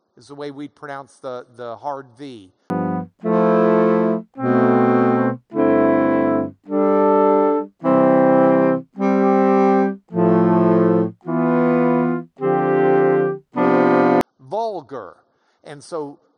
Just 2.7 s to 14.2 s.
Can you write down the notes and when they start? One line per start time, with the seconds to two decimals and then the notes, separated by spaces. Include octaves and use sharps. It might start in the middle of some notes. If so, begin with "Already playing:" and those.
Already playing: G2 F3 B3
3.24 F3 A3 E4
4.38 B2 A3 C4
5.53 G2 D3 A3 C4 E4
6.67 G3 D4 A4
7.82 C3 E3 G3 C4
8.97 G3 C4 G4
10.12 A2 F3 A3
11.26 E3 B3 F4
12.41 D3 F3 C4 G4
13.55 C3 F3 B3 D4 F4